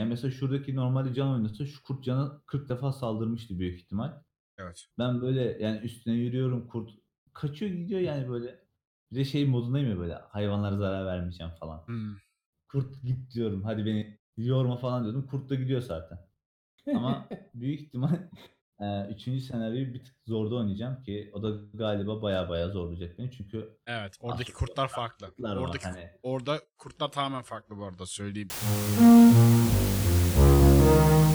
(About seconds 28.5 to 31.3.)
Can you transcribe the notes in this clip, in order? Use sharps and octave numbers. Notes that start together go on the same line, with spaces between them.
G#2
A#3
A#2
G1
F2
C#2
D#3